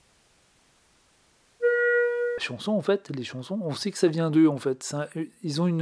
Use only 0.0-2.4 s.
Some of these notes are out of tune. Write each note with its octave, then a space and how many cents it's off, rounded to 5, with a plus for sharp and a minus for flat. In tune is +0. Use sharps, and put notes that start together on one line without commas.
B4 -45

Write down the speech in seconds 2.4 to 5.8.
chanson en fait, les chansons, on sait que ça vient d'eux en fait. ils ont une,